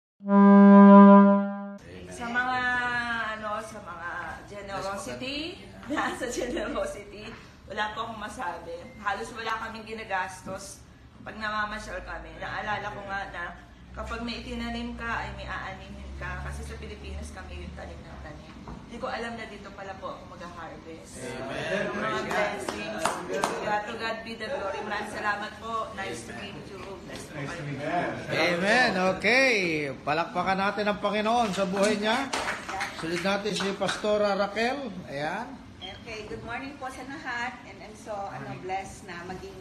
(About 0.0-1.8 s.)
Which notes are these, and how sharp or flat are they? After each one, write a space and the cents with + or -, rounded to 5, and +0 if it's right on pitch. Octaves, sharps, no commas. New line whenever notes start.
G3 +35